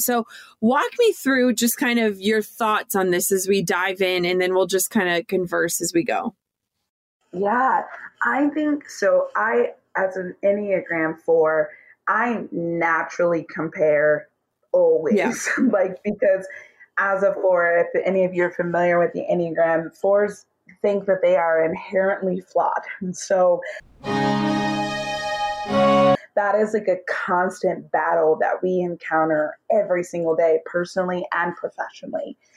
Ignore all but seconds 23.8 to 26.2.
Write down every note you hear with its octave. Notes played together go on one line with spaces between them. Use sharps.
C#3 G#3 D#4 D#5 G#5
D#5 G#5
C#3 G#3 C#4 C#5 F#5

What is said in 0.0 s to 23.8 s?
So, walk me through just kind of your thoughts on this as we dive in, and then we'll just kind of converse as we go. Yeah, I think so. I, as an Enneagram 4, I naturally compare always. Yeah. like because as a four, if any of you are familiar with the Enneagram, fours think that they are inherently flawed. And so